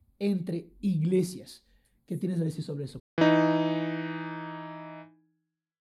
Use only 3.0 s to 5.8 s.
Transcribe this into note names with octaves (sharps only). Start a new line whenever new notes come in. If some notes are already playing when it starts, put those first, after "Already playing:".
E3 D#4